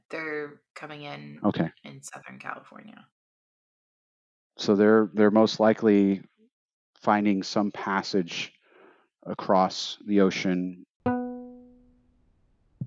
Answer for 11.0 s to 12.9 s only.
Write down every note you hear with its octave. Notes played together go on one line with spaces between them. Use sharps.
B3 B4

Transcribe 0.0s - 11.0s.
They're coming in okay. in Southern California. So they're they're most likely finding some passage across the ocean,